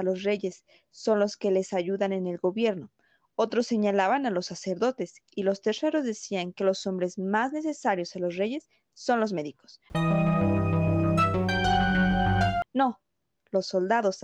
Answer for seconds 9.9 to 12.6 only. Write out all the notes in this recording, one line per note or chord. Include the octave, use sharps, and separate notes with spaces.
E3 D#5 D#6
G3
E3
G2
G2
E3
G2
G2
G2 E5 E6
F#3
F#3 G5 G6
G1 F#5 F#6
G2
F#3
G1
G2
F5 F6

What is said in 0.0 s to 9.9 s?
los reyes son los que les ayudan en el gobierno, otros señalaban a los sacerdotes, y los terceros decían que los hombres más necesarios a los reyes son los médicos.